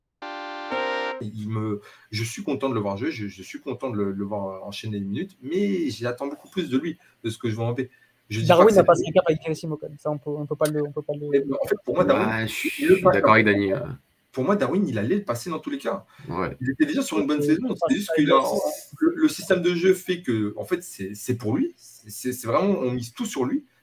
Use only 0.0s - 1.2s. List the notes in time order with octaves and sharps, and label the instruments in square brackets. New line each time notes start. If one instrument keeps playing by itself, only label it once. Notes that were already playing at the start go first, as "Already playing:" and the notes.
[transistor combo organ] D4 F4 G4
[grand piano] C4 [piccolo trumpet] A#4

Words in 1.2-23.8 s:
Il, me, je suis content de le voir jouer, je, suis content de le, voir enchaîner les minutes, mais j'attends beaucoup plus de lui, de ce que je vois en B. Darwin n'a pas ce cap avec même. Ça, on peut, ne peut pas le. On peut pas le... En fait, pour moi, Darwin. Je suis d'accord avec Dani. Pour moi, Darwin, il allait le passer dans tous les cas. Il était déjà sur une bonne saison. C'est juste que le, le, système de jeu fait que, en fait, c'est pour lui. C'est vraiment, on mise tout sur lui.